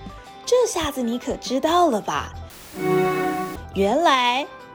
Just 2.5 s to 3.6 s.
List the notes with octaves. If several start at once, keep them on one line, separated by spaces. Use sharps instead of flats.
D#3 F#3 C#4 F#4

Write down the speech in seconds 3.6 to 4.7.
原来